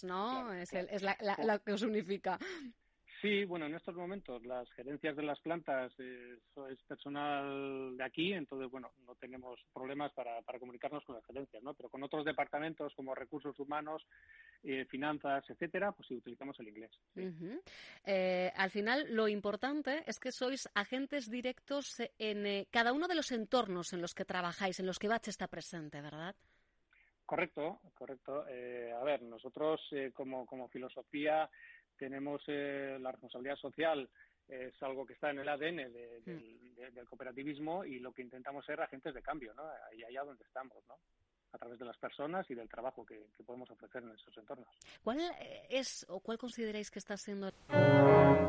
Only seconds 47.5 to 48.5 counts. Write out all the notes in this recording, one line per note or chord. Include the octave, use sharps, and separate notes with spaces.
A#2 C#3 F#3 D4
F2 D#3 F#3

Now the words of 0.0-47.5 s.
¿no? Es, es la, la, que os unifica. Sí, bueno, en estos momentos las gerencias de las plantas eh, es personal de aquí, entonces, bueno, no tenemos problemas para, para comunicarnos con las gerencias, ¿no? Pero con otros departamentos como recursos humanos, eh, finanzas, etcétera, pues sí utilizamos el inglés. Eh, al final, lo importante es que sois agentes directos en cada uno de los entornos en los que trabajáis, en los que Bach está presente, ¿verdad? Correcto, correcto. a ver, nosotros como, como filosofía tenemos eh, la responsabilidad social es algo que está en el ADN del cooperativismo y lo que intentamos ser agentes de cambio, ¿no? Ahí allá donde estamos, ¿no? A través de las personas y del trabajo que, podemos ofrecer en esos entornos. ¿Cuál es o cuál consideráis que está siendo